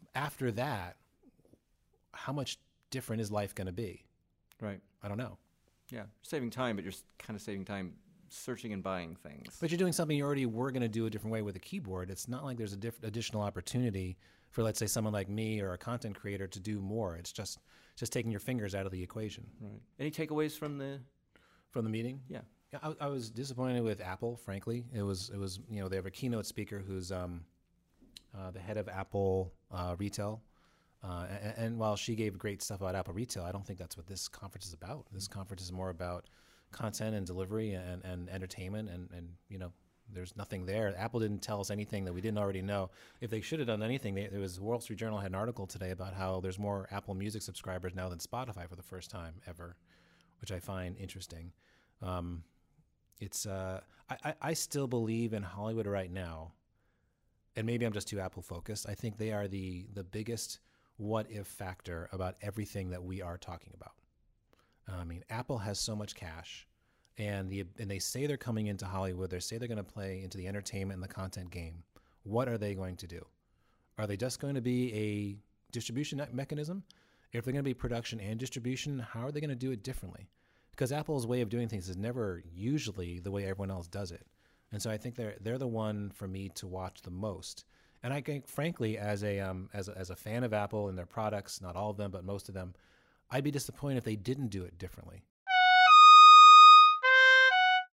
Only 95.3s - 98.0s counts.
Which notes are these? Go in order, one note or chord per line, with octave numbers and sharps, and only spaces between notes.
F#5
D#6
C5
F#5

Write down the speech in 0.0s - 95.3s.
after that, how much different is life going to be? Right. I don't know. Yeah. Saving time, but you're kind of saving time searching and buying things. But you're doing something you already were going to do a different way with a keyboard. It's not like there's a diff- additional opportunity for, let's say, someone like me or a content creator to do more. It's just just taking your fingers out of the equation. right. Any takeaways from the? From the meeting, Yeah. Yeah, I, I was disappointed with Apple. Frankly, it was it was you know they have a keynote speaker who's um, uh, the head of Apple uh, retail, uh, and, and while she gave great stuff about Apple retail, I don't think that's what this conference is about. This conference is more about content and delivery and, and entertainment, and and you know there's nothing there. Apple didn't tell us anything that we didn't already know. If they should have done anything, they, there was Wall Street Journal had an article today about how there's more Apple Music subscribers now than Spotify for the first time ever, which I find interesting. Um, it's uh, I, I- I still believe in Hollywood right now, and maybe I'm just too Apple focused. I think they are the the biggest what if factor about everything that we are talking about. I mean, Apple has so much cash, and the and they say they're coming into Hollywood. They say they're going to play into the entertainment and the content game. What are they going to do? Are they just going to be a distribution mechanism? If they're going to be production and distribution, how are they going to do it differently? Because Apple's way of doing things is never usually the way everyone else does it. And so I think they're they're the one for me to watch the most. And I think, frankly, as a um, as a, as a fan of Apple and their products, not all of them, but most of them, I'd be disappointed if they didn't do it differently.